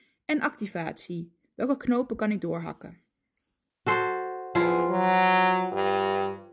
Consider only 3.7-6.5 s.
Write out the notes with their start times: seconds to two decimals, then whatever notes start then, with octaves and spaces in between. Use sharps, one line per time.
3.86 F#4 A4 C5
4.55 E2 F3 E4 F4
4.90 F#3
5.72 G2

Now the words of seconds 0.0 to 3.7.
en activatie, welke knopen kan ik doorhakken.